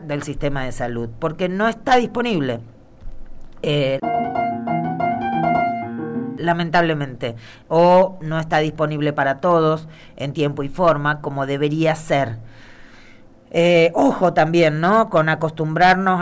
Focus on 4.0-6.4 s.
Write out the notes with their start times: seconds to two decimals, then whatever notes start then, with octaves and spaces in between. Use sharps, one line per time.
4.02 D#3 F5
4.14 F5
4.19 C3 F#5
4.34 A#2 F5
4.51 A#2
4.67 E3 F5
4.84 C3 F#5
5.00 A#2 F5
5.11 F#5
5.16 A#2
5.21 G5
5.32 E3 G5
5.43 F5
5.49 C3
5.55 F5
5.65 A#2
5.82 A#2
5.98 D#3
6.14 C3